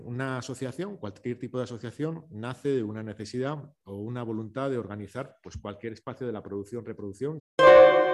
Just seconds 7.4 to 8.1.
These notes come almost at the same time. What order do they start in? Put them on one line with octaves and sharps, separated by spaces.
C5 D5 F#4